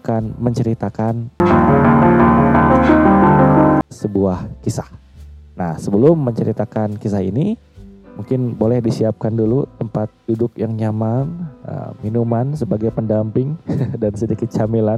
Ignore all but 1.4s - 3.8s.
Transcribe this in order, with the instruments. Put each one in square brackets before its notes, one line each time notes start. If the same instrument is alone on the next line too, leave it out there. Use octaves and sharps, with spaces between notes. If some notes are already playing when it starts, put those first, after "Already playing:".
Already playing: [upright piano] G2 F3
D#2
C#3
D#2
F3
D#2
C#3
D#2
C4
D#4
G3
D3
C4
D#4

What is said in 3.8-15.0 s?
sebuah kisah. Nah, sebelum menceritakan kisah ini, mungkin boleh disiapkan dulu tempat duduk yang nyaman, uh, minuman sebagai pendamping dan sedikit camilan